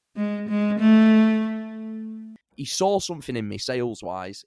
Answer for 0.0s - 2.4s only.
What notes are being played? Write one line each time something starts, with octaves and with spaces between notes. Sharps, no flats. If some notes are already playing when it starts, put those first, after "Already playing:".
G#3
G#3
A3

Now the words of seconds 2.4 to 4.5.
He saw something in me sales wise.